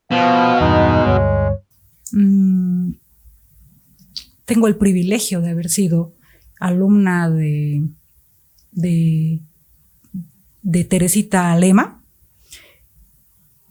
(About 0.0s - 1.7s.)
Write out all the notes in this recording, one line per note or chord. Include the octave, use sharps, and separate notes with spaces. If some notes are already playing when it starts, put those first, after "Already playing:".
B2 F3 F5
E2 G2 G#3 D#4
D2 G2 C#5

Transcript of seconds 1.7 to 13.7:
mmm, tengo el privilegio de haber sido alumna de, de, Teresita Lema.